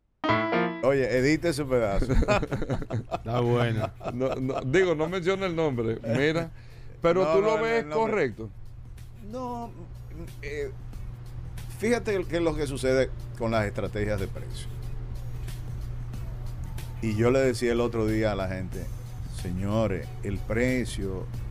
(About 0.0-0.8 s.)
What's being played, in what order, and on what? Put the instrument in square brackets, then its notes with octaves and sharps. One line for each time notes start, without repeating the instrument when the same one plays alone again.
[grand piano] D#4
A2 E4
F3 A#3